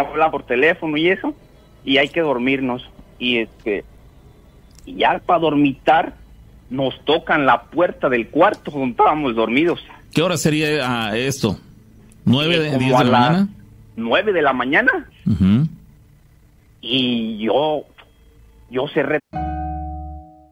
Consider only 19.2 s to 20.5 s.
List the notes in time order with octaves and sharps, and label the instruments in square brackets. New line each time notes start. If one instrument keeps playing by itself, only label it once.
[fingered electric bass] D2 E3 A3 [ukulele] D#4 F#5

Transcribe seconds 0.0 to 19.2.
hablaba por teléfono y eso, y hay que dormirnos. Y este, y ya para dormitar, nos tocan la puerta del cuarto donde estábamos dormidos. ¿Qué hora sería ah, esto? ¿Nueve de, de la mañana? Nueve de la mañana. Y yo, yo cerré